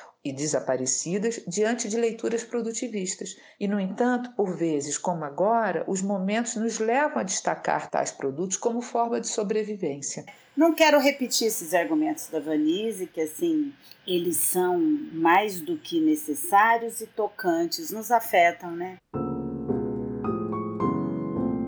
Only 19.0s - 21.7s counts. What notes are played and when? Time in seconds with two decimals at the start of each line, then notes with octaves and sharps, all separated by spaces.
19.13 D2 C#3 F3 A#3 E6
19.68 C#2 B2 G#3
20.24 A2 F3 G#3 D#6
20.52 C#6
20.80 F#2 C#3 E3 G#3 B3 C6
21.35 C2 A#2 F3 A3 C4